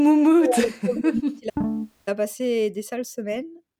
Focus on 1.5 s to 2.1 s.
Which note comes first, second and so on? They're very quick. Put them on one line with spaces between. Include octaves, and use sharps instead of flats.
D4 G#3 A3